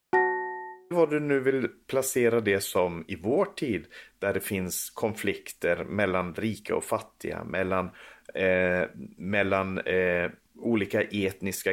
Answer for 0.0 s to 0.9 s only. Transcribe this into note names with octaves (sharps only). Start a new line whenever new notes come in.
F#4 A5 A#6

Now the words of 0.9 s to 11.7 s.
vad du nu vill placera det som i vår tid där det finns konflikter mellan rika och fattiga, mellan, eh, mellan eh, olika etniska